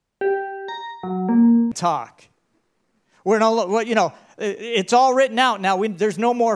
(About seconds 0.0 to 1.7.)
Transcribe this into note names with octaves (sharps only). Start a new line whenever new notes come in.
G4
A#5
F#3
A#3